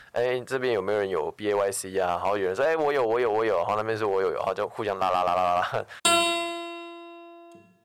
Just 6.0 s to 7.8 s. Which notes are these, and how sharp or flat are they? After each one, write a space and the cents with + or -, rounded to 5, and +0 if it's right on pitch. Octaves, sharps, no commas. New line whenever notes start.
F4 -45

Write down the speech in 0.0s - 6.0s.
哎，这边有没有人有 BAYC 啊？然后有人说，哎，我有，我有，我有。然后那边说我有，然后就互相拉拉拉拉拉拉，